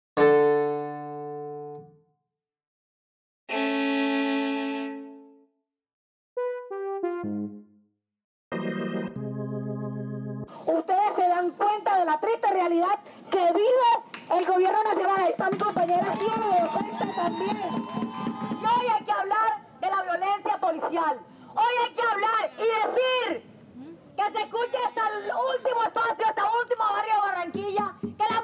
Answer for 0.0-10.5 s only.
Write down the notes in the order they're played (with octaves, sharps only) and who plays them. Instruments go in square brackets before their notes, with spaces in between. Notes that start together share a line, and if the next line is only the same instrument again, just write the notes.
[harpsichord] D3 A4
[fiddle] A3 C#4
[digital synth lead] B4
G4
F4
G#2
[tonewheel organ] E3 F#3 G3 A#3 C5 D#5
C3 G#3